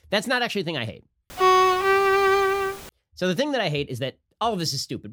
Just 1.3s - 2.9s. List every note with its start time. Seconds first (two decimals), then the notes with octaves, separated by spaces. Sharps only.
1.39 F#4
1.84 G4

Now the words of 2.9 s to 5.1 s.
So the thing that I hate is that all of this is stupid.